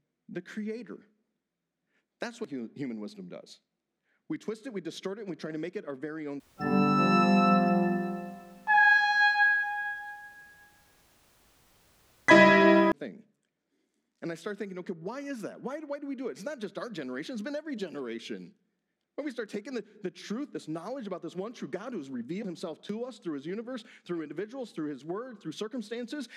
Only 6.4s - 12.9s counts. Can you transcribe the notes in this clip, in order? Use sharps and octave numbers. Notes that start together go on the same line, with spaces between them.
D3 G3 B3 E6 A6
F3
G#5
G3 E4 D#5 B5 G#6 B6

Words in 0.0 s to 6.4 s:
the creator." That's what human wisdom does. We twist it, we distort it, and we try to make it our very own